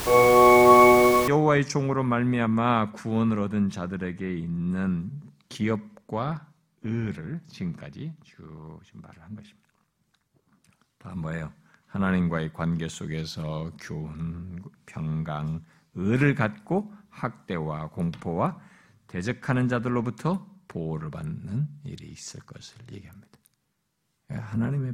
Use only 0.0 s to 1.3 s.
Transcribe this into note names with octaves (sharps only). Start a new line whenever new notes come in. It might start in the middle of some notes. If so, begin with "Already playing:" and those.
B2 C#6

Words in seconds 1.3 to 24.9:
여호와의 종으로 말미암아 구원을 얻은 자들에게 있는 기업과 의를 지금까지 쭉 말을 한 것입니다. 다 뭐예요? 하나님과의 관계 속에서 교훈, 평강, 의를 갖고 학대와 공포와 대적하는 자들로부터 보호를 받는 일이 있을 것을 얘기합니다. 하나님의